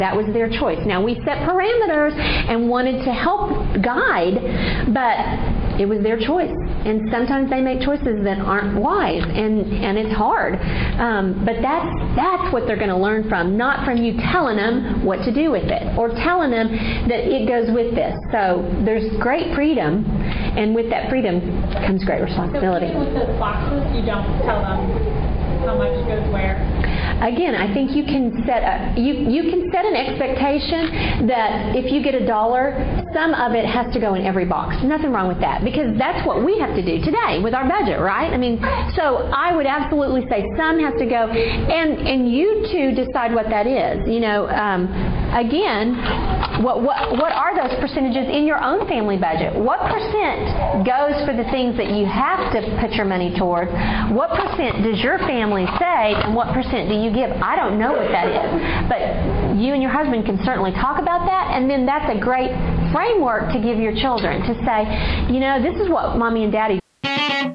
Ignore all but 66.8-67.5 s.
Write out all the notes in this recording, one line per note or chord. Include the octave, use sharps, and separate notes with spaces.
C#4
D4
C#4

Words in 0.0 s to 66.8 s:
That was their choice. Now we set parameters and wanted to help guide, but it was their choice. And sometimes they make choices that aren't wise, and and it's hard. Um, but that's that's what they're going to learn from, not from you telling them what to do with it or telling them that it goes with this. So there's great freedom, and with that freedom comes great responsibility. So with the boxes, you don't tell them how much? Again, I think you can set a you you can set an expectation that if you get a dollar, some of it has to go in every box. Nothing wrong with that because that's what we have to do today with our budget, right? I mean, so I would absolutely say some has to go, and and you two decide what that is. You know, um, again, what what what are those percentages in your own family budget? What percent goes for the things that you have to put your money towards? What percent does your family say, and what percent do you give? I don't know what that is. But you and your husband can certainly talk about that, and then that's a great framework to give your children to say, you know, this is what mommy and daddy